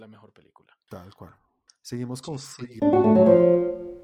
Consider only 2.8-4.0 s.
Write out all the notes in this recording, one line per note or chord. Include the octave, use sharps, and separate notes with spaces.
D4
F#4
A3
F#3
F3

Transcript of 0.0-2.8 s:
la mejor película. Tal cual. Seguimos con Sí, Free sí.